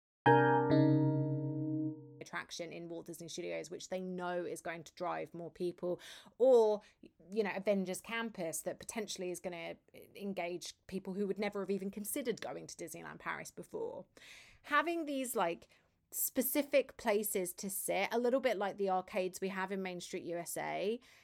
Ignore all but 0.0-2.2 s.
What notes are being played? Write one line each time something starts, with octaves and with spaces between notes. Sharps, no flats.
C3 D4 A#4 G#5 A#5 G6
C#3 D#4